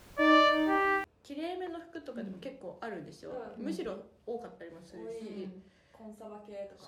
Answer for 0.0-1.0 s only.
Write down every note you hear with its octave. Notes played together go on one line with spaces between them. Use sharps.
D#4 D5
G4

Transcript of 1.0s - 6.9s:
きれいめの服とかでも結構あるでしょ、うん。むしろ多かったりもする多し、い。コンサバ系とか。